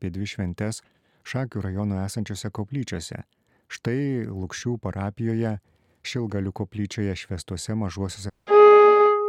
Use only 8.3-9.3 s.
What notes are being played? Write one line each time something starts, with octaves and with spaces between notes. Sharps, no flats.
G#4